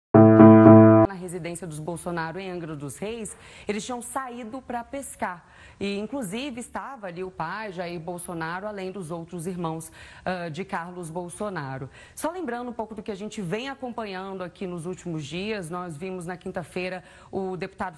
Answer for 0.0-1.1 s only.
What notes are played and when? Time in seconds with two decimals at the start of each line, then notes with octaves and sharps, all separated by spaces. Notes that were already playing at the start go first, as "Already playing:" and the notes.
0.14 A2
0.39 A2
0.65 A2